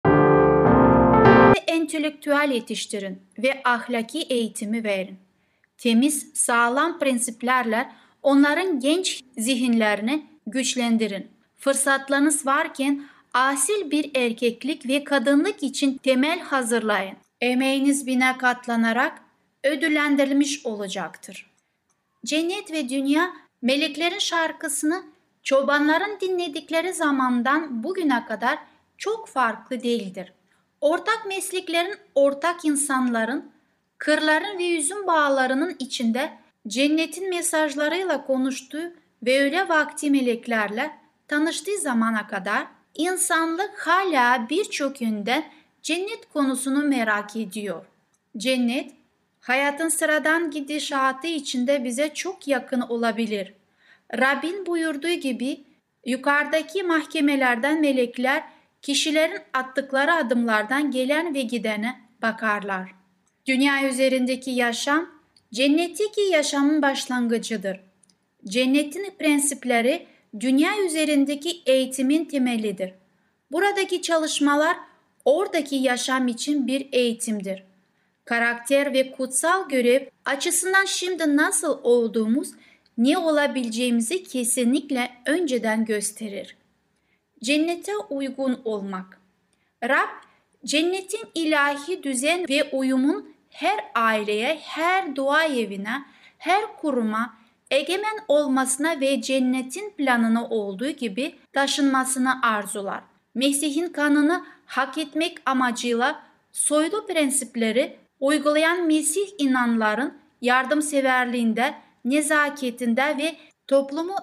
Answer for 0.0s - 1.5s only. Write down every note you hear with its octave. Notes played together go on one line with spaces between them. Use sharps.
D2 D3 F3 G4
C2 A#2 F3
A4
C2 A#2 F3 G4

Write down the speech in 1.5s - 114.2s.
entelektüel yetiştirin ve ahlaki eğitimi verin. Temiz, sağlam prensiplerle onların genç zihinlerini güçlendirin. Fırsatlarınız varken asil bir erkeklik ve kadınlık için temel hazırlayın. Emeğiniz bine katlanarak ödüllendirilmiş olacaktır. Cennet ve dünya meleklerin şarkısını çobanların dinledikleri zamandan bugüne kadar çok farklı değildir. Ortak mesleklerin, ortak insanların, kırların ve yüzüm bağlarının içinde cennetin mesajlarıyla konuştuğu ve öyle vakti meleklerle tanıştığı zamana kadar insanlık hala birçok yönden cennet konusunu merak ediyor. Cennet, hayatın sıradan gidişatı içinde bize çok yakın olabilir. Rabbin buyurduğu gibi yukarıdaki mahkemelerden melekler kişilerin attıkları adımlardan gelen ve gidene bakarlar. Dünya üzerindeki yaşam cennetteki yaşamın başlangıcıdır. Cennetin prensipleri dünya üzerindeki eğitimin temelidir. Buradaki çalışmalar oradaki yaşam için bir eğitimdir. Karakter ve kutsal görev açısından şimdi nasıl olduğumuz, ne olabileceğimizi kesinlikle önceden gösterir. Cennete uygun olmak. Rab, cennetin ilahi düzen ve uyumun her aileye, her dua evine, her kuruma egemen olmasına ve cennetin planını olduğu gibi taşınmasını arzular. Mesih'in kanını hak etmek amacıyla soylu prensipleri uygulayan Mesih inanların yardımseverliğinde, nezaketinde ve toplumu